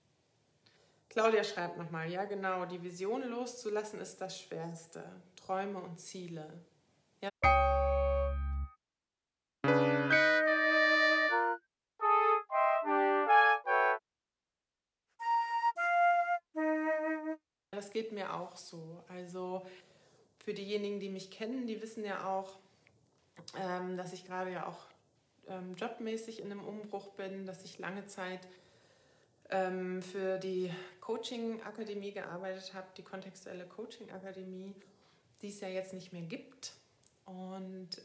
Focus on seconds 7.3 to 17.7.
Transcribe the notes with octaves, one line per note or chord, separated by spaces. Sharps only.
C#2 C#5 G5 D#6 C#7
C#3 D4 B4
D#4 B4 D#5 G6 C#7
D5
F4 A#4 F#6
G#4 A4 D#6
D#5 E5 G5 C6
D4 G4
A4 D5 F5 G#5
F#4 A4 B4 C#5 E5 G5
A#5
F5
D#4